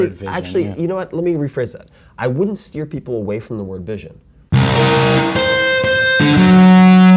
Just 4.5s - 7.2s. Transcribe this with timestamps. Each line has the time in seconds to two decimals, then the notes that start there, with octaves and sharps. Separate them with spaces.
4.53 C2
4.76 E4 A#4
5.36 C5
5.84 C5
6.21 D3
6.37 F#3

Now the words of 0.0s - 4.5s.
word vision, actually, yeah. you know what? Let me rephrase that. I wouldn't steer people away from the word vision.